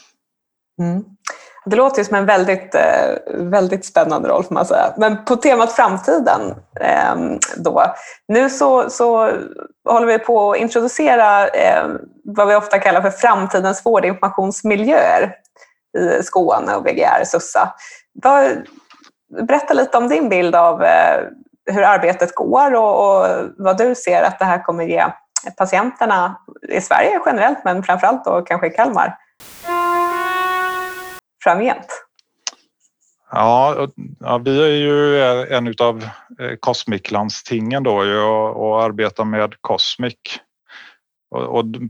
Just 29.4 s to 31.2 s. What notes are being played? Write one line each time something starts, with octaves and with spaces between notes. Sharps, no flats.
F4
F#4